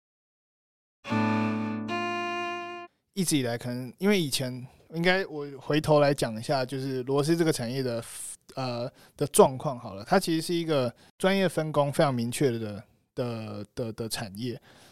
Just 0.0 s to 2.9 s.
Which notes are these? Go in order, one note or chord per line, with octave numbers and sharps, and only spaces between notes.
A2 B3 D4
F4